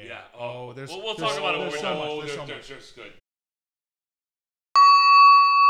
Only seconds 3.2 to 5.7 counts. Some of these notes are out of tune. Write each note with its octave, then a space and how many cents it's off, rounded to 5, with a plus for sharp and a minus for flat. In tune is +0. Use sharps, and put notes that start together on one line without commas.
C#6 +30